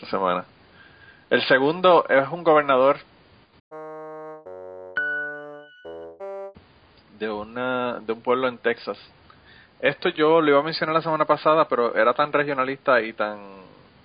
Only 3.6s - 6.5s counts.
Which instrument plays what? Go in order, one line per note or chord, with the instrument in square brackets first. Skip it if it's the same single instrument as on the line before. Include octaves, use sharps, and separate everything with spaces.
[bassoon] D#3
F#2
[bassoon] D3 [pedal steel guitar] F#6
[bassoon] E2
G3